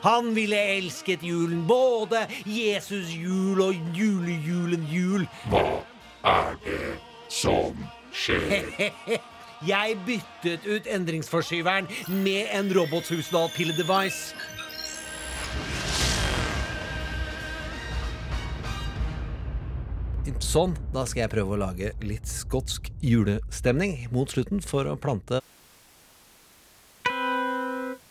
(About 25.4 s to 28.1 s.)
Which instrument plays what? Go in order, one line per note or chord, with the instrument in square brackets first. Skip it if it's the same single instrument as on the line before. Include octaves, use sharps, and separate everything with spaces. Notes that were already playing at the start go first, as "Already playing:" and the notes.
[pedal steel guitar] C4 B4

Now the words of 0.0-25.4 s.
Han ville elsket julen, både Jesus-jul og julejulen jul. Hva er det som skjer? Jeg byttet ut endringsforskyveren med en robothusdal-pille-device. Sånn, da skal jeg prøve å lage litt skotsk julestemning mot slutten for å plante